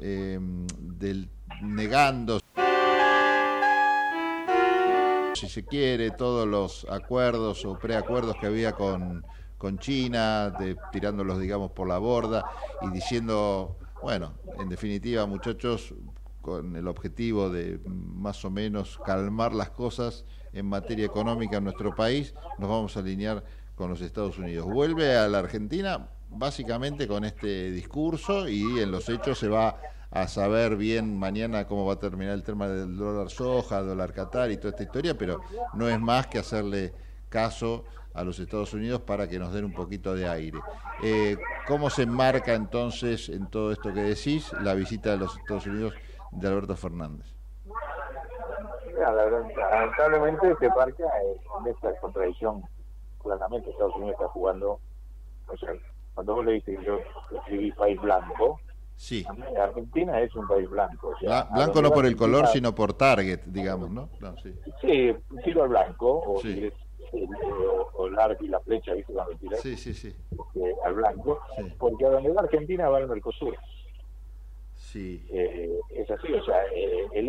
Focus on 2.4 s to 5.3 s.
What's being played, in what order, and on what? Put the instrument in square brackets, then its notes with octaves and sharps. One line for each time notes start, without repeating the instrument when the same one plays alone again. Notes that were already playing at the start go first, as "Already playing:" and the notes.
[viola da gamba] D4 G4 C5 [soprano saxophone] F#4
[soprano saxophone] G#5
G#5
[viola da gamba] E4
[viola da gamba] F4 A#4 [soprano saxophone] F#4
[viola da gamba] D4